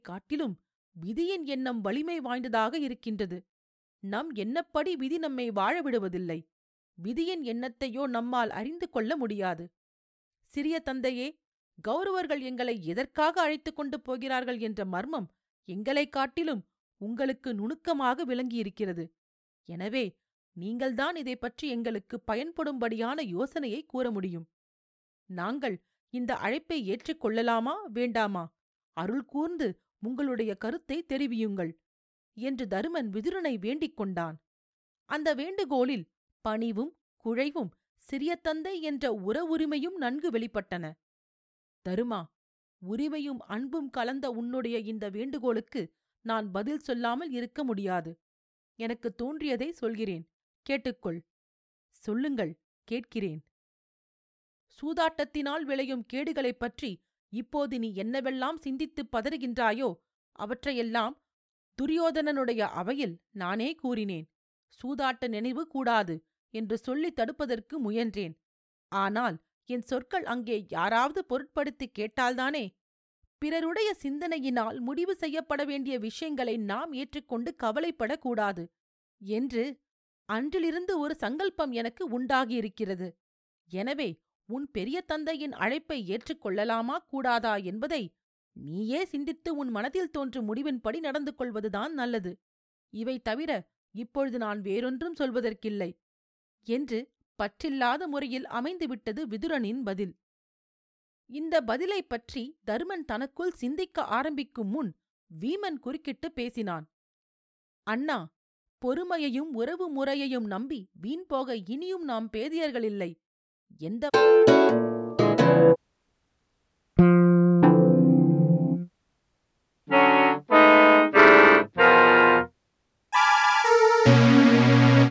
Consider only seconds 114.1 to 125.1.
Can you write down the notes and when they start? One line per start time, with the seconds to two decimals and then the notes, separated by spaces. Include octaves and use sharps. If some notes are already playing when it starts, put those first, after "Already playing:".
114.14 F4 A4 G5 A5
114.47 C#4 D#4 E4 F#4 G#4 A4
114.69 A#2
115.19 A#2 D3 E3 G#3
115.38 E2 G2 C#3 E3 F3
116.99 F3
117.63 D3 E3 C4
119.90 D3 F#3 C#4
120.51 G#3 A3 B3 D#4
121.14 G#2 C#3 G3 A3 D4 E4
121.78 E2 B2 F3 B3 F4 A#4
123.12 G#5 A5 B5 D6 F6 G#6
123.64 A4 A#4
124.05 B2 A#3 C#4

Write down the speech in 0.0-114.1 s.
காட்டிலும் விதியின் எண்ணம் வலிமை வாய்ந்ததாக இருக்கின்றது. நம் எண்ணப்படி விதி நம்மை வாழவிடுவதில்லை விதியின் எண்ணத்தையோ நம்மால் அறிந்து கொள்ள முடியாது. சிறிய தந்தையே கௌரவர்கள் எங்களை எதற்காக அழைத்துக் கொண்டு போகிறார்கள் என்ற மர்மம் எங்களைக் காட்டிலும் உங்களுக்கு நுணுக்கமாக விளங்கியிருக்கிறது. எனவே நீங்கள்தான் இதை பற்றி எங்களுக்கு பயன்படும்படியான யோசனையை கூற முடியும். நாங்கள் இந்த அழைப்பை ஏற்றுக்கொள்ளலாமா வேண்டாமா? அருள் கூர்ந்து உங்களுடைய கருத்தை தெரிவியுங்கள். என்று தருமன் விதுரனை வேண்டிக் கொண்டான். அந்த வேண்டுகோளில் பணிவும் குழைவும் சிறிய தந்தை என்ற உற உரிமையும் நன்கு வெளிப்பட்டன. தருமா உரிமையும் அன்பும் கலந்த உன்னுடைய இந்த வேண்டுகோளுக்கு நான் பதில் சொல்லாமல் இருக்க முடியாது. எனக்கு தோன்றியதை சொல்கிறேன். கேட்டுக்கொள். சொல்லுங்கள் கேட்கிறேன். சூதாட்டத்தினால் விளையும் கேடுகளைப் பற்றி இப்போது நீ என்னவெல்லாம் சிந்தித்துப் பதறுகின்றாயோ அவற்றையெல்லாம் துரியோதனனுடைய அவையில் நானே கூறினேன் சூதாட்ட நினைவு கூடாது என்று சொல்லி தடுப்பதற்கு முயன்றேன். ஆனால் என் சொற்கள் அங்கே யாராவது பொருட்படுத்தி கேட்டால்தானே? பிறருடைய சிந்தனையினால் முடிவு செய்யப்பட வேண்டிய விஷயங்களை நாம் ஏற்றுக்கொண்டு கவலைப்படக்கூடாது என்று அன்றிலிருந்து ஒரு சங்கல்பம் எனக்கு உண்டாகியிருக்கிறது. எனவே உன் பெரிய தந்தையின் அழைப்பை ஏற்றுக்கொள்ளலாமா கூடாதா என்பதை நீயே சிந்தித்து உன் மனதில் தோன்றும் முடிவின்படி நடந்து கொள்வதுதான் நல்லது. இவை தவிர இப்பொழுது நான் வேறொன்றும் சொல்வதற்கில்லை. என்று பற்றில்லாத முறையில் அமைந்துவிட்டது விதுரனின் பதில். இந்த பதிலைப் பற்றி தருமன் தனக்குள் சிந்திக்க ஆரம்பிக்கும் முன் வீமன் குறுக்கிட்டு பேசினான். அண்ணா பொறுமையையும் உறவு முறையையும் நம்பி வீண் போக இனியும் நாம் பேதியர்களில்லை எந்த